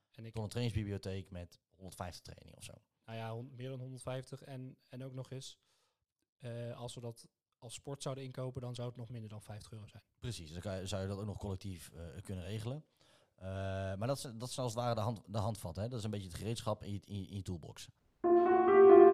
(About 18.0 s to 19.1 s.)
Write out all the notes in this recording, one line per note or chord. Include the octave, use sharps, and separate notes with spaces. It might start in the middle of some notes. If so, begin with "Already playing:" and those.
F4
F#4
G4
F4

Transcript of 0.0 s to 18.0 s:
en ik tot een trainingsbibliotheek met 150 trainingen of zo. Nou ja, meer dan 150. En, en ook nog eens, uh, als we dat als sport zouden inkopen, dan zou het nog minder dan 50 euro zijn. Precies, dan kan zou je dat ook nog collectief uh, kunnen regelen. Maar dat is, dat is als het ware de, hand, de handvat. Hè? Dat is een beetje het gereedschap in je, in in je toolbox.